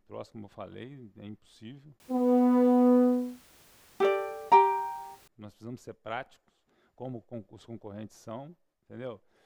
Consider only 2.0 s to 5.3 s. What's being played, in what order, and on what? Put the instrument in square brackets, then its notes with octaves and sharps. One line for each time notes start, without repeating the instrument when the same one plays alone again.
[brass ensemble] B3
[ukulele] G4 A4 D5
G4 G5 A#5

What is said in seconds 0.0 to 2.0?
troço, como eu falei, é impossível.